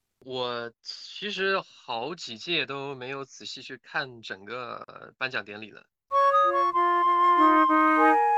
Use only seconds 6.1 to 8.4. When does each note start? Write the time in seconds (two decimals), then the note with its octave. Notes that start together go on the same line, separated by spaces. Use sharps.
6.12 C#5 C#6
6.33 D#6
6.43 F4
6.53 C#6
6.73 F4 C6
7.05 F4
7.36 D#4
7.66 D#4
7.97 A#4 G#5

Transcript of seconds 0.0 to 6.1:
我其实好几届都没有仔细去看整个颁奖典礼了。